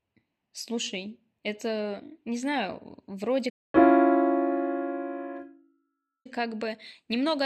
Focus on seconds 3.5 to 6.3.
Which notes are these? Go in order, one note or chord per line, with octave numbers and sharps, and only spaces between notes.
C#4 E4 F4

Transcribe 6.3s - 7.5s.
как бы немного